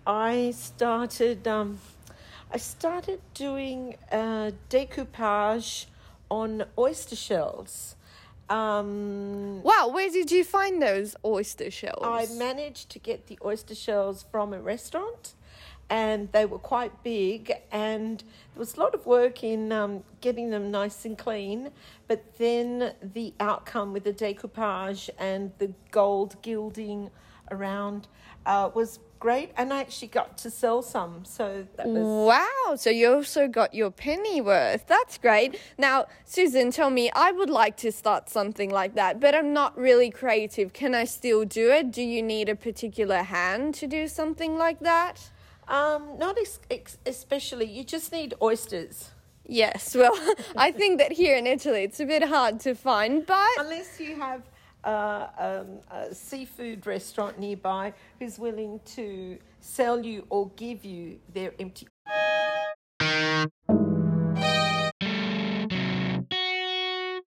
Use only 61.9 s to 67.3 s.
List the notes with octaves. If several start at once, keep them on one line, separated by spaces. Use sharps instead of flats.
D#5 G#5
D#3
G2 E3 G#3 A3 D#4 E4
D#5 G5
G3 A3
C3 F#3
F#4